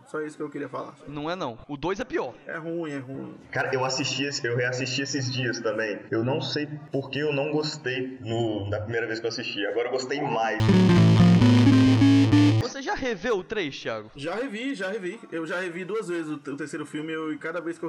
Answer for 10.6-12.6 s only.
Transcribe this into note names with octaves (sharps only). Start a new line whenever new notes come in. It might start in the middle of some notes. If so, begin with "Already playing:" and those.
Already playing: A2
G3
F#3
F3
A2 E3
F3
A2 B3
C#4
C4
A2
C#4
A2 D4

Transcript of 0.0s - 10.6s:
Só isso que eu queria falar. Não é não. O 2 é pior. É ruim, é ruim. Cara, eu assisti, esse- eu reassisti esses dias também. Eu não sei por que eu não gostei no, na primeira vez que eu assisti. Agora eu gostei mais.